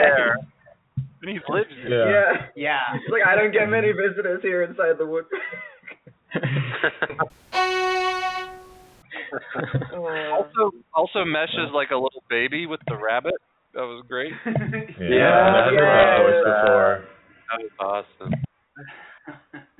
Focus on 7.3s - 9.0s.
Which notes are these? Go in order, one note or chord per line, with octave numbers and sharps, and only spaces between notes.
F#4